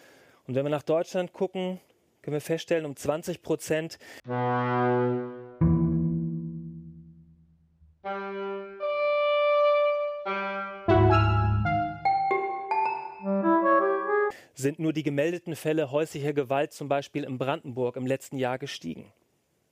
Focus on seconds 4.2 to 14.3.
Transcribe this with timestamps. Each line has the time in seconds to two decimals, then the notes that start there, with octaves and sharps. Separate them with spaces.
4.28 B2
5.61 D#2 E3
8.05 G3
8.81 D5
10.26 G3
10.88 D1 G1 G#2 E4 F#4
11.10 G#5 E6 F6
11.65 D#3 F5
12.05 G5
12.31 G4
12.71 A5
12.85 A#5
13.22 G3
13.43 E4
13.62 C#5
13.80 G4
14.05 G#4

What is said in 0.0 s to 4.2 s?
Und wenn wir nach Deutschland gucken, können wir feststellen, um 20 Prozent